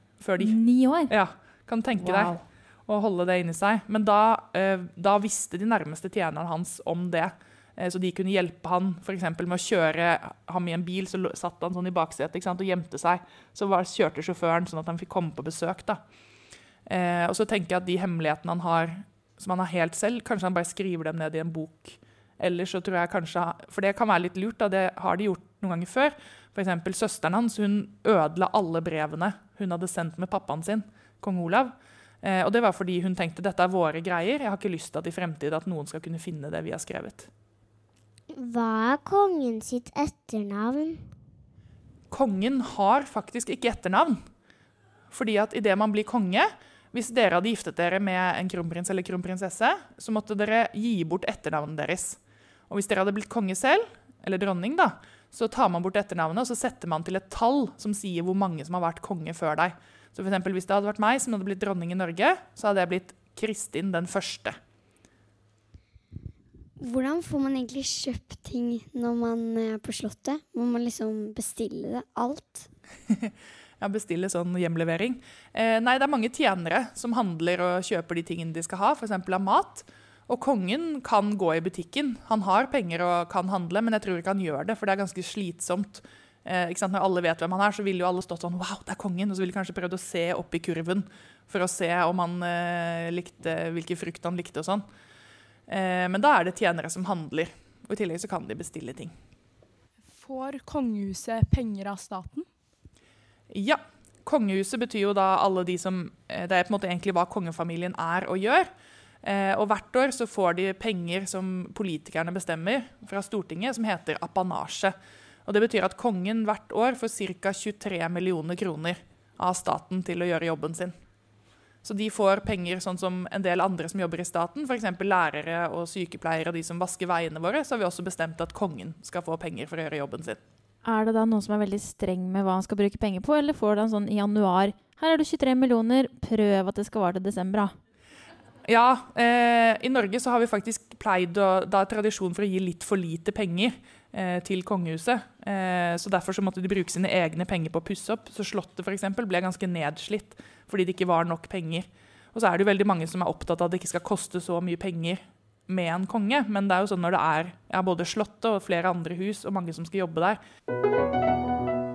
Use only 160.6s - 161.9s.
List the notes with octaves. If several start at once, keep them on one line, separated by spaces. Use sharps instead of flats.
B2 B4
B3 G#4
B4
E2 C#5
B2 F#5
E5
E2 F#5
B3 F#5
B2
B3 E5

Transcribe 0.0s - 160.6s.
før de Ni år? Ja, kan tenke Wow. deg Og holde det inni seg. Men da, eh, da visste de nærmeste tjenerne hans om det. Eh, Så de kunne hjelpe han for med å kjøre ham i en bil. Så satt han sånn i baksetet og gjemte seg. Så var, kjørte sjåføren sånn at han fikk komme på besøk. da. Eh, og så tenker jeg at de hemmelighetene han har, som han har helt selv, kanskje han bare skriver dem ned i en bok. Ellers så tror jeg kanskje, For det kan være litt lurt, da, det har de gjort noen ganger før. F.eks. søsteren hans hun ødela alle brevene hun hadde sendt med pappaen sin, kong Olav. Eh, og det var fordi hun tenkte dette er våre greier, jeg har ikke lyst til at i fremtiden at noen skal kunne finne det vi har skrevet. Hva er kongen sitt etternavn? Kongen har faktisk ikke etternavn. Fordi at idet man blir konge Hvis dere hadde giftet dere med en kronprins eller kronprinsesse, så måtte dere gi bort etternavnet deres. Og hvis dere hadde blitt konge selv, eller dronning, da, så tar man bort etternavnet og så setter man til et tall som sier hvor mange som har vært konge før deg. Så for eksempel, Hvis det hadde vært meg som hadde blitt dronning i Norge, så hadde jeg blitt Kristin den første. Hvordan får man egentlig kjøpt ting når man er på Slottet? Må man liksom bestille det? Alt? Ja, bestille sånn hjemlevering. Eh, nei, det er mange tjenere som handler og kjøper de tingene de skal ha, f.eks. av mat. Og kongen kan gå i butikken. Han har penger og kan handle, men jeg tror ikke han gjør det, for det er ganske slitsomt. Eh? Når alle vet hvem han er, så ville jo alle stått sånn Wow, det er kongen! Og så ville de kanskje prøvd å se opp i kurven for å se om han eh, likte hvilke frukt han likte og sånn. Eh, men da er det tjenere som handler. Og i tillegg så kan de bestille ting. Får kongehuset penger av staten? Ja. Kongehuset betyr jo da alle de som eh, Det er på en måte egentlig hva kongefamilien er og gjør. Eh, Og hvert år så får de penger som politikerne bestemmer fra Stortinget, som heter apanasje. Og Det betyr at kongen hvert år får ca. 23 millioner kroner av staten til å gjøre jobben sin. Så de får penger sånn som en del andre som jobber i staten, f.eks. lærere og sykepleiere og de som vasker veiene våre, så har vi også bestemt at kongen skal få penger for å gjøre jobben sin. Er det da noen som er veldig streng med hva han skal bruke penger på, eller får han sånn i januar Her er det 23 millioner, prøv at det skal vare til desember, da. Ja, eh, i Norge så har vi faktisk pleid å Da er tradisjon for å gi litt for lite penger eh, til kongehuset. Eh, så derfor så måtte de bruke sine egne penger på å pusse opp. Så Slottet eksempel, ble ganske nedslitt fordi det ikke var nok penger. Og så er det jo veldig mange som er opptatt av at det ikke skal koste så mye penger med en konge. Men det er jo sånn når det er ja, både Slottet og flere andre hus og mange som skal jobbe der,